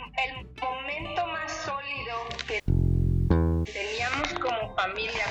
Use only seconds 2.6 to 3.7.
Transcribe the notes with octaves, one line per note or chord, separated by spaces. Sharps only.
F1
E2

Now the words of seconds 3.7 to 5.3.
teníamos como familia